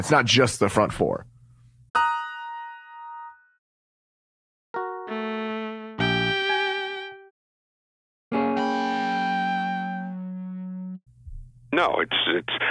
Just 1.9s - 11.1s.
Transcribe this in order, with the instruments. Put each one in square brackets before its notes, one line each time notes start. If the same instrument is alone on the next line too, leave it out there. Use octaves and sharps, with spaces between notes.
[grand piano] A#5 D#6 F#6
[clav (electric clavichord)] F#4 A#4
[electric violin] A3
[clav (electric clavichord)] A#1 [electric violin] G4 G5
[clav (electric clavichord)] G#5
[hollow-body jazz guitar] A#3 C#4 G#4
[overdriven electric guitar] F#3 B5 [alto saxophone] G5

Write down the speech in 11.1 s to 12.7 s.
No, it's it's